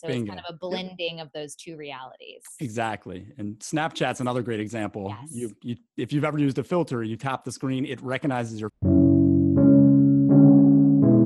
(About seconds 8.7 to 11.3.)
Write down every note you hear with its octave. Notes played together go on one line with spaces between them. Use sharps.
F#2 C#3 F#3 C#4 E4
C#3 G#3 C#4
D3 G#3 C#4 F#4
B2 G#3 B3 E4